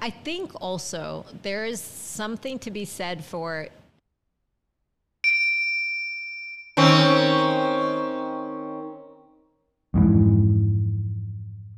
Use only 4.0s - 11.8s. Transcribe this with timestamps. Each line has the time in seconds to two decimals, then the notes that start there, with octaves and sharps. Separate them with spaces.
5.24 D7
6.77 D#3 C4 C#4
9.94 F2 G#2 E3